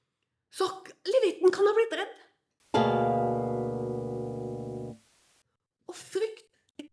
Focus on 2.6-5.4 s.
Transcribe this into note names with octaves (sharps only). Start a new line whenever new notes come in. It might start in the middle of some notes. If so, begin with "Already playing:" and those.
D2 B2 A#3 G#4 F5 A5